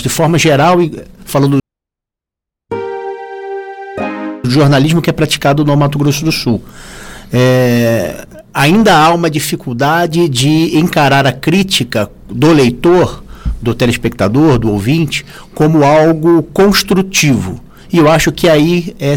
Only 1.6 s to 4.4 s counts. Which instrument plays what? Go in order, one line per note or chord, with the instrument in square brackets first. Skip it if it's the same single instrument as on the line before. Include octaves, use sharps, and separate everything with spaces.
[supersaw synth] G4 G5 [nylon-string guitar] A#4
[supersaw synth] G#3 C4 D#4 [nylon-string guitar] D#5 F5 G#5